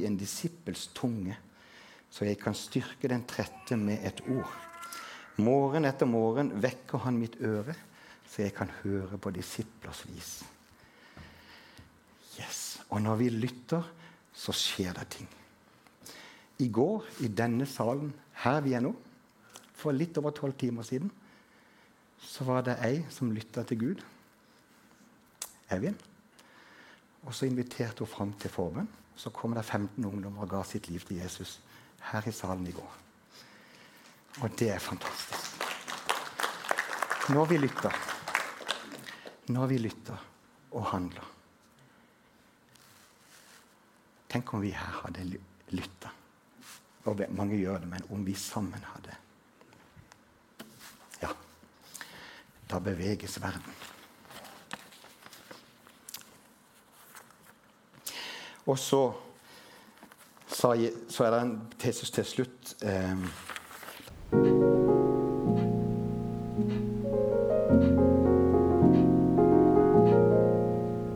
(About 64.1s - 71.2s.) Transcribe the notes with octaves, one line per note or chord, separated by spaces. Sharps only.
C3 D#3 G#3 F#4 A#4
F#4 A#4
A#4 C#5
F#4 A#4
F4 G#4
A#2 F3 G#3
A#2 G#3
C#5
G#4 C5
A#4 C#5
C5 D#5
F2 C3 F#3 A#3 A#4 C#5
G#4 C5
F#4 A#4
F4 G#4
F4
C3 F3 A#3 D#4 F#4
F4 G#4
D#4 F#4
F4
G#4
D#4 F#4
A#2 F3 G#3 F4 G#4
A#4 C#5
C5 D#5